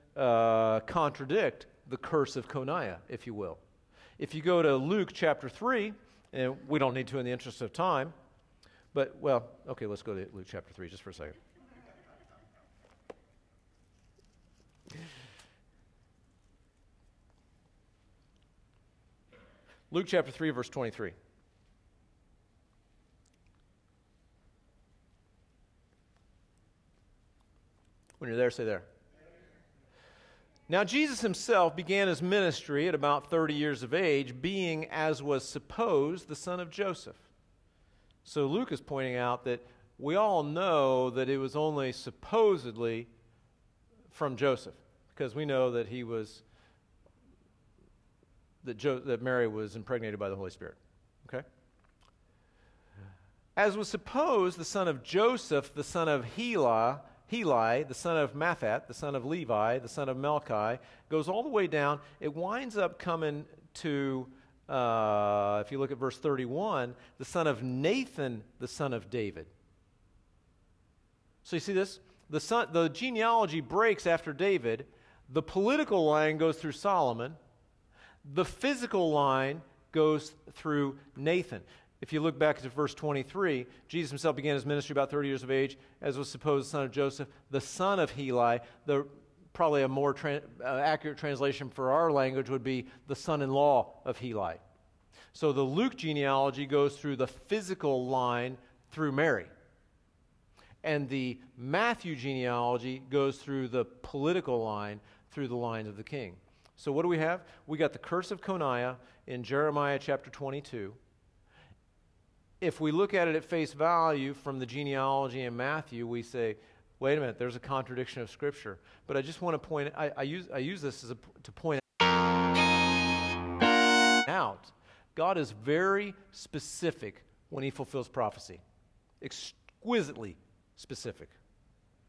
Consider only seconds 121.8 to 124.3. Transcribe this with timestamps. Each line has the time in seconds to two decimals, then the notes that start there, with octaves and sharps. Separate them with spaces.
122.01 F2 A#4
122.54 D#4 G#5
123.62 A#3 D4 F4 A#4 F#5 A#5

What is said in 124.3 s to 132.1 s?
out God is very specific when He fulfills prophecy, exquisitely specific.